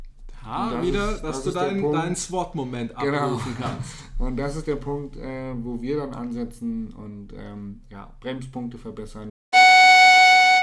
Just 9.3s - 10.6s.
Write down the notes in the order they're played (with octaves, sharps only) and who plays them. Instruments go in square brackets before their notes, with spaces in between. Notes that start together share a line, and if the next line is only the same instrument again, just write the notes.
[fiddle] F#5